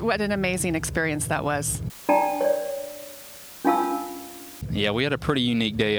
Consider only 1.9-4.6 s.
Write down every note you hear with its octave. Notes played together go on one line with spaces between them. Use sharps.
D4 D5 G5 A5 A#5
C#5 D5
C#4 D4 F4 F5 A5 E6